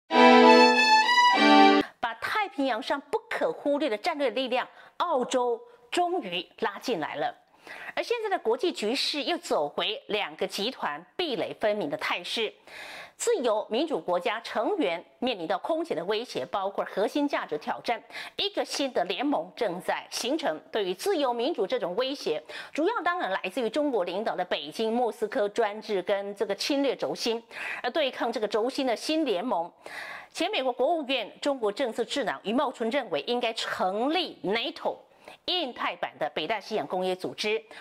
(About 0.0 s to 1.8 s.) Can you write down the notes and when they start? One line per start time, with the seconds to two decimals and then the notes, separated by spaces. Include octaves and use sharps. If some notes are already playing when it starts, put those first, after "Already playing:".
0.13 B3 E4 A4 G5
0.44 A5
0.75 A5
1.06 B5
1.36 A3 D4 G4 G5